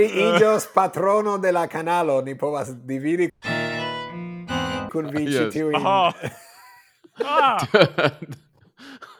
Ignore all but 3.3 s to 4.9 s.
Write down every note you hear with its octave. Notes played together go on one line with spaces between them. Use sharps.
A#2 D#3 A#4 E5 A6
B4
F3
E2 G#2 G#3 B3 C4 F#6